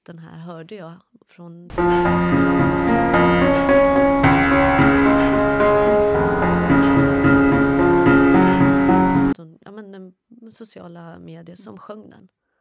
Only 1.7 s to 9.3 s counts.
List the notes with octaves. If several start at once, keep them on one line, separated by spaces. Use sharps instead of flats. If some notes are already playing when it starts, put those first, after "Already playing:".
F3
F2
C#3
C#3
A#3
F2
C#4
C#4
C#4
C#2
C#4
C#3
G#3
G#3
G#3
G#3
F1
F2
C#3
C#3
C#3
C#3
F3
C#3
F#3
C#3
F#3
C#3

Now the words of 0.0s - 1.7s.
den här hörde jag från